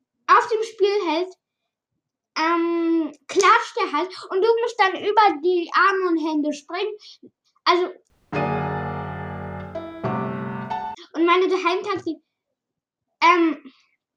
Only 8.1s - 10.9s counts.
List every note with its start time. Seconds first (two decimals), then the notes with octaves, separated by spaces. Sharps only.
8.32 F#1 D3 A#3 G#4 D5 D#7
9.75 E4
10.04 G1 C3 A3 F#5 D6
10.70 F#5 A5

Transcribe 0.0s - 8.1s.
auf dem Spielheld ähm, klatscht er halt und du musst dann über die Arme und Hände springen. Also,